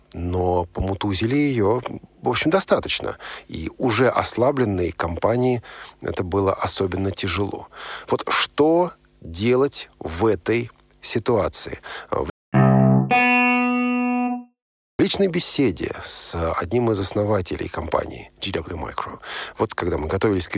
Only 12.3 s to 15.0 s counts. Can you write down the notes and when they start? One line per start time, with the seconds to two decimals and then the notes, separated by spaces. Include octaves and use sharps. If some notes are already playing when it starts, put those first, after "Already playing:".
12.54 C2
13.11 B3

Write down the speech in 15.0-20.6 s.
личной беседе с одним из основателей компании GW Micro, вот когда мы готовились к